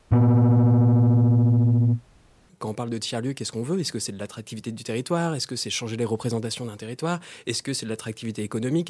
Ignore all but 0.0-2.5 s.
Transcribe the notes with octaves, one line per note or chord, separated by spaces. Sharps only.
A#2 B3